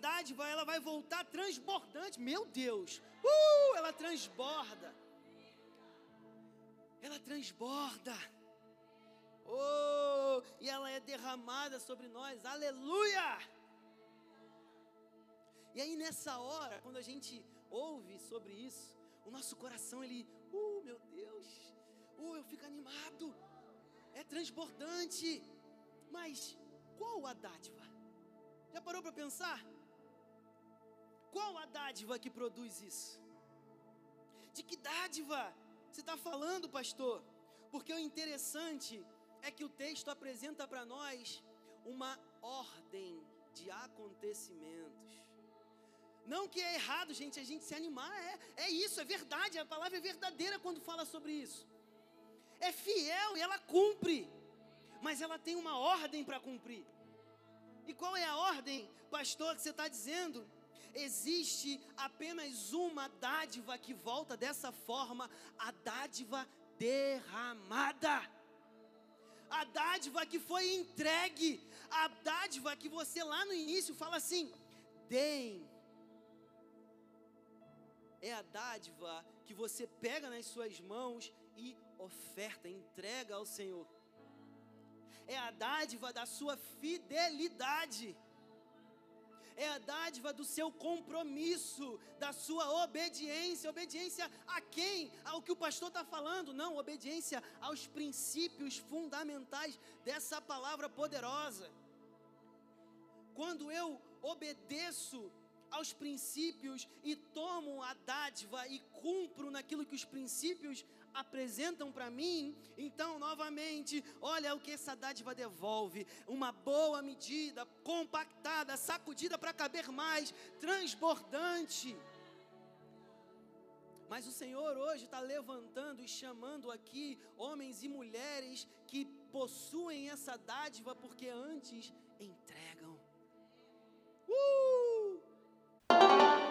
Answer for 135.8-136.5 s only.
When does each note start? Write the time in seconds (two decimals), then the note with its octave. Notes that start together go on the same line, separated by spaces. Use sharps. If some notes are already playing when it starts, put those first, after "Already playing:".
135.90 F4
136.01 G4
136.09 C#4
136.20 D4